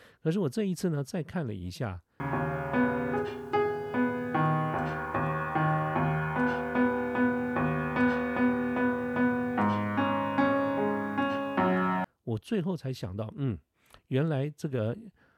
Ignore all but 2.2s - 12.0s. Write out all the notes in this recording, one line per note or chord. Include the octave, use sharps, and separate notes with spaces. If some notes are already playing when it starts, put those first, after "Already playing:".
Already playing: D#2 C#3
D#2
B3
G#4
G#4
B3
D#3
D#2
D#2
D#3
D#2
B3
B3
B3
D#2
B3
B3
B3
B3
G#2
C#4
C#4
G#3
C#4
F#2